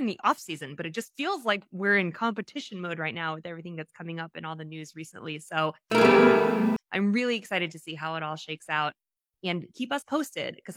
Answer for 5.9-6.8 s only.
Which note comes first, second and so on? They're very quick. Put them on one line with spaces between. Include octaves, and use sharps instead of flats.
A3 A#4 G#4 G3 B3